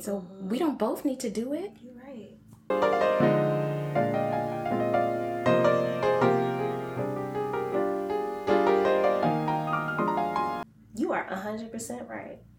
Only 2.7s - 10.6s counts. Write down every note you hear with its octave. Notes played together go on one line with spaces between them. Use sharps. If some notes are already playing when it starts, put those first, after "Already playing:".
Already playing: G3 D4 F4 G#4 C5 F5
A#4 D5
F5
C5 D#5
D3 F3 G#3 D#4
A#2 G#3 D4 F4 D5 F5
D#5 G5
F5 G#5
G5
F5
A#2 G#3 C4 F4
D#5
D5 F5
C3 F3 A#3 C5 D#5
A#4 D5
G#4 C5
C3 F3 A#3 F4 G4 A#4
G#4
C3 G3 D4 G#4
G4
G#4
G4 A#4
G3 D4 F4 G4
G#4
G3 D4 F4 G#4
G4 A#4
C5 D#5
D5 F5
D#3 A#3 D#4 F5 G#5
G5 A#5
D#6
D6 F6
F6
F3 G#3 D4 C6 D#6
A#5
F5 G#5
G#5 C6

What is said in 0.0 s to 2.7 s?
So mm-hmm. we don't both need to do it. You're right.